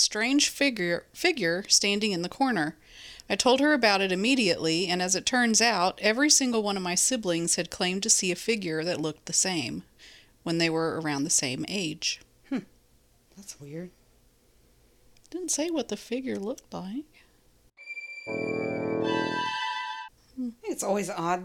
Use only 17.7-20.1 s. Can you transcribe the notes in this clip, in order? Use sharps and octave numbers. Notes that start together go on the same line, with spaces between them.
D7
E1 A2
A5 B5 G6